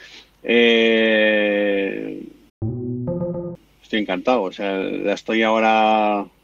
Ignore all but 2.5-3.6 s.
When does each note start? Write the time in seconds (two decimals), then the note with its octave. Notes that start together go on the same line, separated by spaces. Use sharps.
2.62 A2
2.69 B2
3.07 F3
3.21 F3
3.34 F3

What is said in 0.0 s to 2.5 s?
Eh,